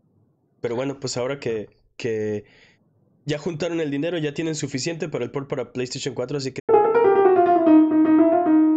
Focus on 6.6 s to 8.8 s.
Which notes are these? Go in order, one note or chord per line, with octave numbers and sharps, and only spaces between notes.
A4
G#4
A4
A#4
G4
G4
F#4
F4
F4
E4
D#4
D#4
D#4
E4
F4
D#4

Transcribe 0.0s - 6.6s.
Pero bueno, pues ahora que, que ya juntaron el dinero, ya tienen suficiente para el port para PlayStation 4, así que